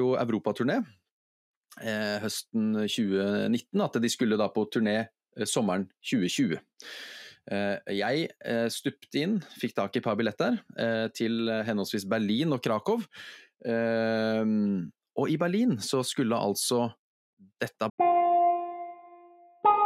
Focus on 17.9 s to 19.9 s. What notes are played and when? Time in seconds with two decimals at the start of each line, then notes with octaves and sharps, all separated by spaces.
18.00 F4
19.65 G#4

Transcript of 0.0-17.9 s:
jo europaturné Eh, høsten 2019 at de skulle da på turné eh, sommeren 2020. Eh, jeg stupte inn, fikk tak i et par billetter til henholdsvis Berlin og Krakow. Og i Berlin så skulle altså dette